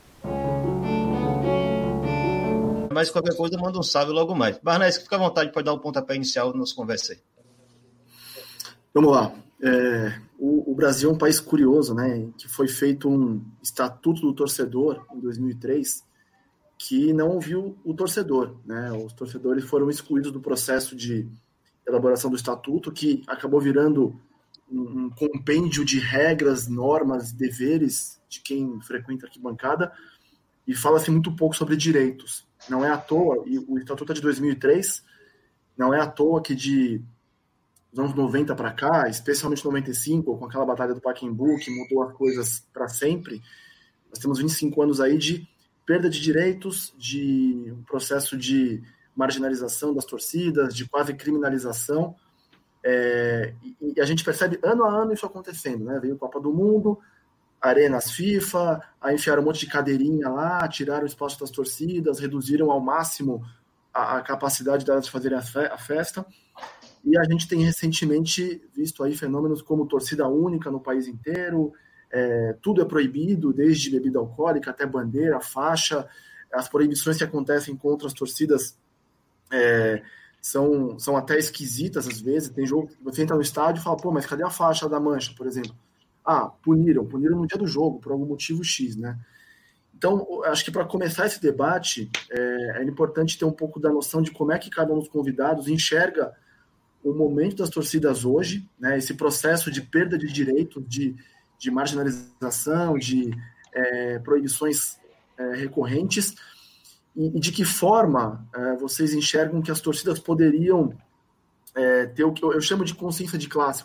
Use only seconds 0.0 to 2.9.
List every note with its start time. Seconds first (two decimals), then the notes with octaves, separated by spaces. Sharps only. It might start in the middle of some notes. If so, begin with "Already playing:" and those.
0.23 C#2 C#4
0.44 C#3
0.64 F#3
0.83 A3 D4
1.04 C#2
1.13 B3
1.23 C#3
1.43 F#3 C#4
1.63 A3
1.83 C#2
2.03 C#3 D4
2.23 F#3
2.43 A3
2.63 E1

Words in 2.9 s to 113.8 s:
mas qualquer coisa, manda um salve logo mais. Barnes, fica à vontade, pode dar o pontapé inicial da nossa conversa aí. Vamos lá. É, o, o, Brasil é um país curioso, né? Que foi feito um estatuto do torcedor em 2003 que não ouviu o torcedor, né? Os torcedores foram excluídos do processo de elaboração do estatuto, que acabou virando um, compêndio de regras, normas, deveres de quem frequenta a arquibancada e fala-se muito pouco sobre direitos. Não é à toa, e o estatuto é de 2003, não é à toa que de dos anos 90 para cá, especialmente 95, com aquela batalha do Pacaembu, que mudou as coisas para sempre, nós temos 25 anos aí de perda de direitos, de um processo de marginalização das torcidas, de quase criminalização. É, e, e, a gente percebe ano a ano isso acontecendo, né? Veio Copa do Mundo, arenas FIFA, aí enfiaram um monte de cadeirinha lá, tiraram o espaço das torcidas, reduziram ao máximo a, a capacidade delas de fazerem a, fe a festa. E a gente tem recentemente visto aí fenômenos como torcida única no país inteiro, é, tudo é proibido, desde bebida alcoólica até bandeira, faixa, as proibições que acontecem contra as torcidas é, são, são até esquisitas às vezes. Tem jogo, você entra no estádio e fala, pô, mas cadê a faixa da mancha, por exemplo? Ah, puniram, puniram no dia do jogo, por algum motivo X, né? Então, acho que para começar esse debate, é, é, importante ter um pouco da noção de como é que cada um dos convidados enxerga o momento das torcidas hoje, né, esse processo de perda de direitos, de, de marginalização, de é, proibições é, recorrentes, e, e, de que forma é, vocês enxergam que as torcidas poderiam é, ter o que eu, eu, chamo de consciência de classe,